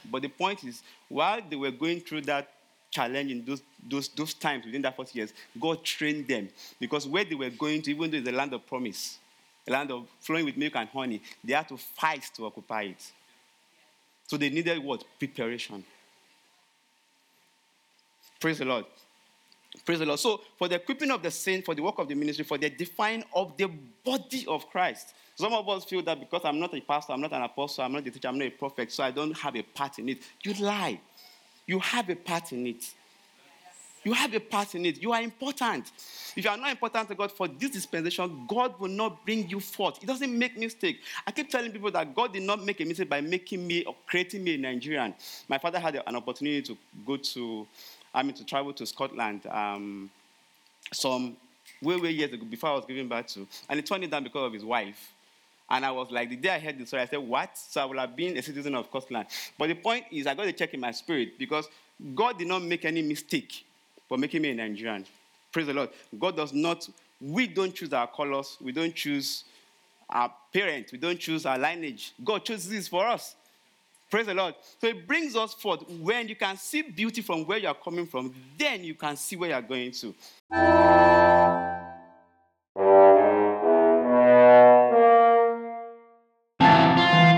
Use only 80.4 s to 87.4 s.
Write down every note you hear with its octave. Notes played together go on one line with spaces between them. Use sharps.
F2 E4 G5 A5
G2
G#2
E2
B2
A#3
E3 F#3 C4 F5 A5 A6
F4
E3